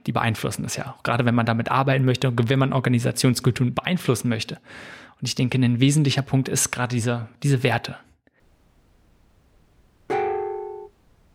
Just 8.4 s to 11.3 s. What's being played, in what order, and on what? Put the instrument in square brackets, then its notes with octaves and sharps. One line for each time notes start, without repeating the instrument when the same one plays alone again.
[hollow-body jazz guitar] F#4 G#4 A4 F#5 G5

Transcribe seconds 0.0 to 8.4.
Die beeinflussen das ja auch. Gerade wenn man damit arbeiten möchte und wenn man Organisationskulturen beeinflussen möchte. Und ich denke, ein wesentlicher Punkt ist gerade diese, diese Werte.